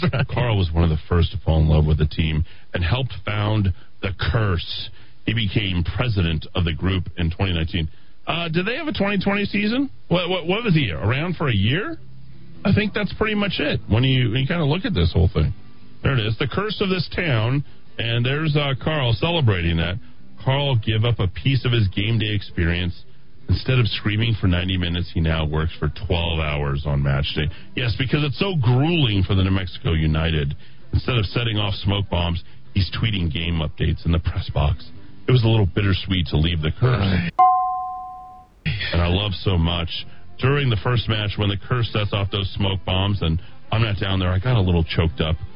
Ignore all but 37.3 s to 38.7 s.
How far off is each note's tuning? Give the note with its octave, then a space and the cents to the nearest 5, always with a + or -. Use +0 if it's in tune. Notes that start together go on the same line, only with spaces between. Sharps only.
F#5 +0 C6 +0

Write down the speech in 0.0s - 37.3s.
Right. Carl was one of the first to fall in love with the team and helped found the Curse. He became president of the group in 2019. Uh, did they have a 2020 season? What, what, what was he around for a year? I think that's pretty much it. When you when you kind of look at this whole thing, there it is, the curse of this town, and there's uh, Carl celebrating that. Carl give up a piece of his game day experience. Instead of screaming for 90 minutes, he now works for 12 hours on match day. Yes, because it's so grueling for the New Mexico United. Instead of setting off smoke bombs, he's tweeting game updates in the press box. It was a little bittersweet to leave the curse,